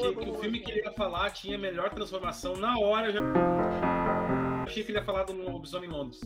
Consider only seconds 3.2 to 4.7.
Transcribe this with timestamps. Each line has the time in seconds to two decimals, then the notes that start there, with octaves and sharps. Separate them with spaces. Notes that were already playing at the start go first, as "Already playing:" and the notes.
Already playing: C3 C4 D#4
3.35 F3
3.58 F1
3.82 F2
4.05 F1
4.29 C3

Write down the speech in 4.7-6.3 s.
achei que ele ia falar do lobisomem em Londres.